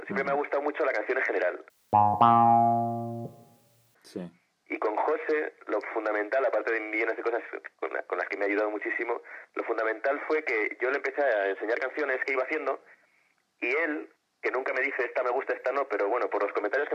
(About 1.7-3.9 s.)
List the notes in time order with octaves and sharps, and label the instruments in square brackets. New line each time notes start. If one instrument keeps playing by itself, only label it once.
[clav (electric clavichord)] G#2
A#2